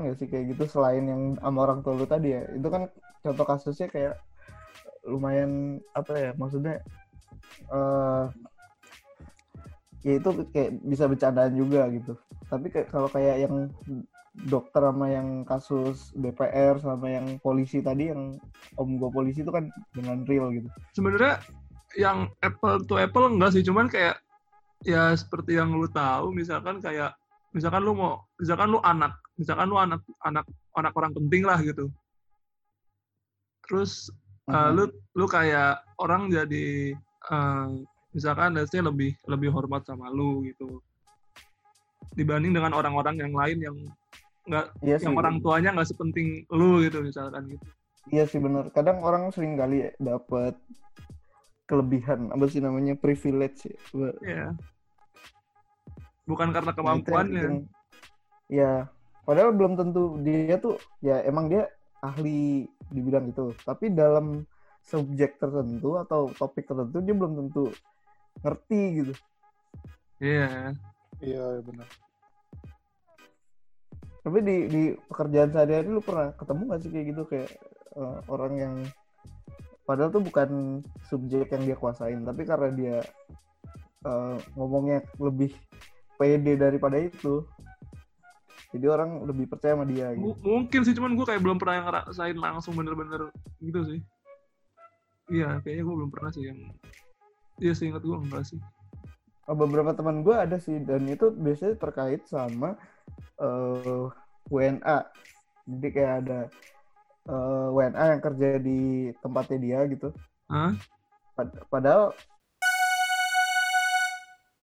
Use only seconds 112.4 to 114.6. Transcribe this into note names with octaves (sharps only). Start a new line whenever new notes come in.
F#5 F#6